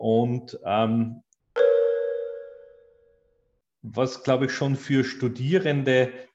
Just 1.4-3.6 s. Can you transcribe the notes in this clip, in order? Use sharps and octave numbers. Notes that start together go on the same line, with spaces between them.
A#4 B4 C#5